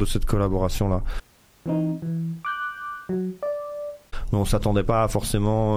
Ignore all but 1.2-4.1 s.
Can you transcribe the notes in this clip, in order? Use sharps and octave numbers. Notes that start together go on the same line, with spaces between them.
E3 C4 D#4
E3
D6 F#6 G6
F#3
D5